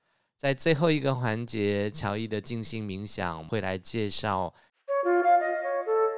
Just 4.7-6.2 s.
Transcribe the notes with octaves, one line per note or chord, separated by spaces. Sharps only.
C#5
F4
F5
D#5
C#5
A4